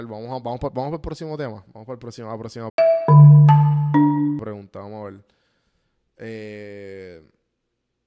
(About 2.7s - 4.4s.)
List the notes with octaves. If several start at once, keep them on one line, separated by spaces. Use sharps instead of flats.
E5
D3
A5
D4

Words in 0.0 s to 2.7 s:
Vamos, a, vamos, por, vamos por el próximo tema. Vamos por el próximo, la próxima